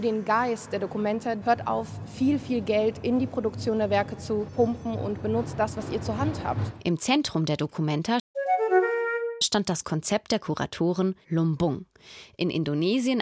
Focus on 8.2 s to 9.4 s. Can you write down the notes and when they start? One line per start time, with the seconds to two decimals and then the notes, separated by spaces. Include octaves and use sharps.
8.36 C#5
8.47 F#5
8.58 A4
8.70 F#4
8.81 A#4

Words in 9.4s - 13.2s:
stand das Konzept der Kuratoren Lumbung. In Indonesien